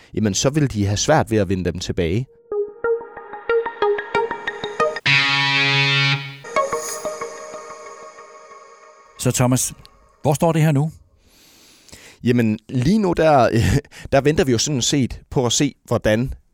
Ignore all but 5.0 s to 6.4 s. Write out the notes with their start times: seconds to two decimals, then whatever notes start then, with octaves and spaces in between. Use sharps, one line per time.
5.07 C#3